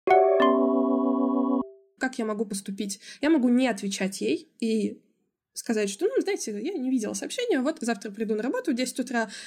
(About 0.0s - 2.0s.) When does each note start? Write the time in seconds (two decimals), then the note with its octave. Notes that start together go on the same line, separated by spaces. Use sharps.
0.07 F#4 G4 C#5 D5 E5 F#5
0.40 B3 C#4 D5 C6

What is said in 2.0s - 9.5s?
как я могу поступить. Я могу не отвечать ей и сказать, что, ну, знаете, я не видела сообщения, вот завтра приду на работу в 10 утра